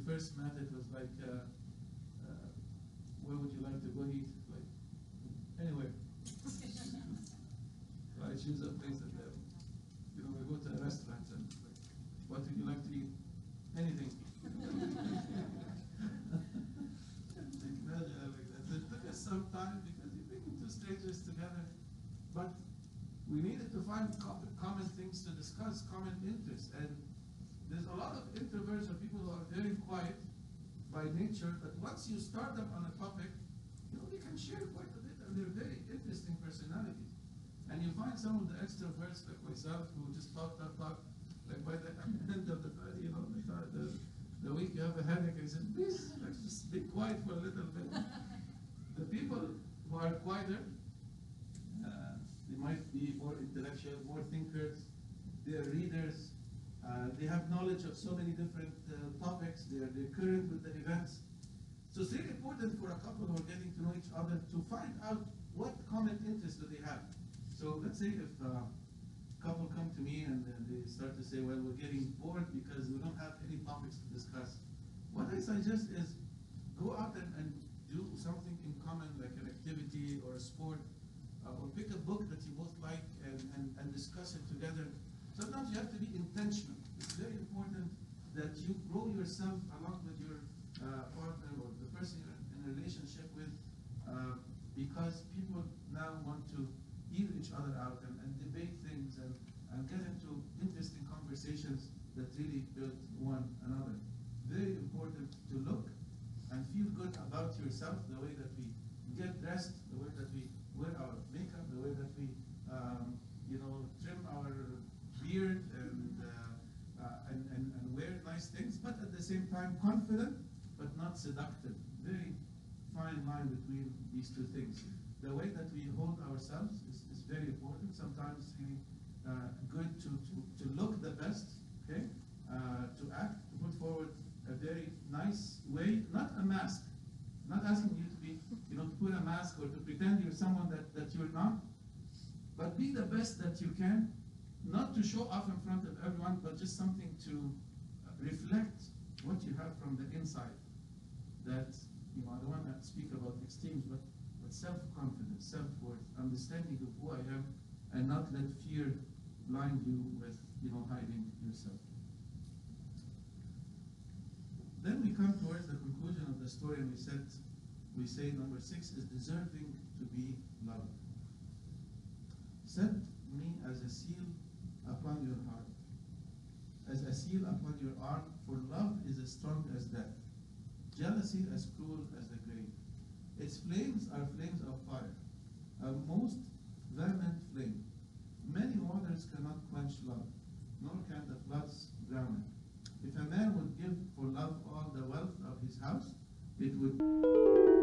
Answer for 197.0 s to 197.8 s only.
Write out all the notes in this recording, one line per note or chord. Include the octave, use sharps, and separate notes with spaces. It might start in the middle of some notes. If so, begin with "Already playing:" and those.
Already playing: D#4
B4
A4
G4
F#4
E4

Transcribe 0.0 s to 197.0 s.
first met, it was like, uh, uh, where would you like to go eat? Like, anyway. I choose a place that, uh, you know, we go to a restaurant and what would you like to eat? Anything. It took us some time because you're bringing two strangers together, but we needed to find co- common things to discuss, common interests, and there's a lot of introverts or people who are very quiet by nature, but once you start them on a topic, you know, they can share quite a bit, and they're very interesting personalities. And you find some of the extroverts like myself who just talk, talk, talk, like by the end of the, you know, the, the week you have a headache, I said, please, let's just be quiet for a little bit. the people who are quieter, uh, they might be more intellectual, more thinkers, they are readers, uh, they have knowledge of so many different uh, topics, they are, they're current with the events. So it's really important for a couple who are getting to know each other to find out what common interests do they have. So let's say if uh, a couple come to me and uh, they start to say, well, we're getting bored because we don't have any topics to discuss. What I suggest is go out and, and do something in common, like an activity or a sport, uh, or pick a book that you both like and, and, and discuss it together. Sometimes you have to be intentional. It's very important that you grow yourself along with your uh, partner or the person you're in a relationship with, uh, because people now want to hear each other out and, and debate things and, and get into interesting conversations that really build one another. Very important to look and feel good about yourself, the way that we get dressed, the way that we wear our makeup, the way that we, um, you know, trim our beard and, uh, uh, and, and, and wear nice things, but at the same time confident, but not seductive. Very fine line between these two things. The way that we hold ourselves is, is very important. Sometimes it's really uh, good to, to, to look the best, okay? Uh, to act, to put forward a very nice way, not a mask. Not asking you to be, you know, to put a mask or to pretend you're someone that, that you're not, but be the best that you can, not to show off in front of everyone, but just something to reflect what you have from the inside. That, you know, I don't want to speak about extremes, but, but self-confidence, self-worth, understanding of who I am, and not let fear blind you with, you know, hiding yourself. Then we come towards the conclusion of the story and we said, we say number six is deserving to be loved. Set me as a seal upon your heart, as a seal upon your arm, for love is as strong as death. jealousy as cruel as the grave. Its flames are flames of fire, a most vehement flame. Many waters cannot quench love, nor can the floods drown it. If a man would give for love all the wealth of his house, it would